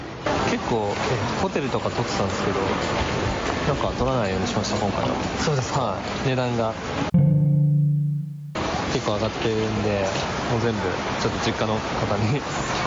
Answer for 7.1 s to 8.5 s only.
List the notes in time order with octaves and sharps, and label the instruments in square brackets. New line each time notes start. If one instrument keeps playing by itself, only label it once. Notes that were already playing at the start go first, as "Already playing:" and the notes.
[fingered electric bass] D3 F3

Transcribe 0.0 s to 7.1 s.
结构ホテルとか取ってたんですけど、なんか取らないようにしました今回は。そうですか。はい。値段が